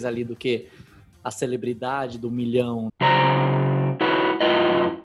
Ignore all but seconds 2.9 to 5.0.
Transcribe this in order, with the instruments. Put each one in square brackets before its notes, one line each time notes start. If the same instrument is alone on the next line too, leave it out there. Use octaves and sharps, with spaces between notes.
[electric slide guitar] C#3 F#3 C5 D5 A#5
E4 F#4 B4 C#5
F#2 F#3 E4 F4 B4 D#5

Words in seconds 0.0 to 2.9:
ali do que a celebridade do milhão,